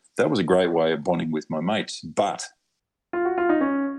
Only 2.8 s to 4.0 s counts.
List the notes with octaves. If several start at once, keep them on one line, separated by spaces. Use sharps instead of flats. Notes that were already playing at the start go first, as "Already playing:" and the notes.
F4
F#4
F4
D#4
C#4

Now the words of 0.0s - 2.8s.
that was a great way of bonding with my mates. But